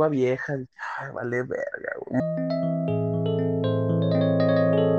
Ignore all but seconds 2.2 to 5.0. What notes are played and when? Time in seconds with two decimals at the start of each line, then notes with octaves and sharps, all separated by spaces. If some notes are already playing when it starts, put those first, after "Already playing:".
Already playing: E3 D#5
2.37 C4
2.50 E5
2.63 E3
2.88 A2 G#4
3.14 E3
3.26 A4
3.39 C4
3.64 A2 C5
3.89 E3
4.02 C#5
4.12 C4 D#5
4.21 C#5
4.40 C4 D#5
4.49 C#5
4.56 D#5
4.66 E3
4.73 G#4
4.78 A4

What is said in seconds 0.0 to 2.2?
a vieja. Dije, "Ay, vale verga, güey.